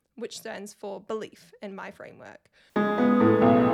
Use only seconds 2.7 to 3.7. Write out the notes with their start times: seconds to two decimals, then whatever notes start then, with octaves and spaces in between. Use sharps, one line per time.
2.76 G#3
2.98 B3
3.20 A2
3.41 B1